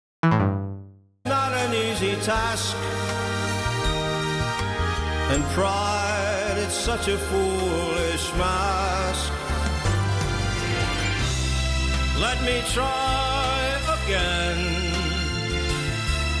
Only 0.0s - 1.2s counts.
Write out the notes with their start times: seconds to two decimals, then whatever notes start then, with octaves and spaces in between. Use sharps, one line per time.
0.23 E3
0.31 A2
0.40 G2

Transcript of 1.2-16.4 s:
not an easy task. And pride, it's such a foolish mask. Let me try again.